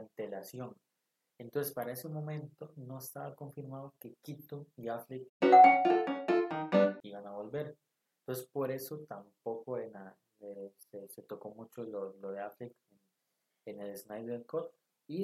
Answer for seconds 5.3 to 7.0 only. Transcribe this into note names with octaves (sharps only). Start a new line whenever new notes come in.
C#4 F#4 B4
F#5
C#4 G5
F4
A4
C#4
F4 A4
D#3
G3 B3 D4